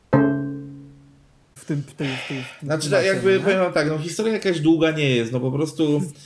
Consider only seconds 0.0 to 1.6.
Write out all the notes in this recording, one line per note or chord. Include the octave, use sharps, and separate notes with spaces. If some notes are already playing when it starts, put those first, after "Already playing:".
C#3 A3 C5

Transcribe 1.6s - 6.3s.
W tym, w tym, w tym Znaczy, jakby nie? powiem wam tak, no historia jakaś długa nie jest, no po prostu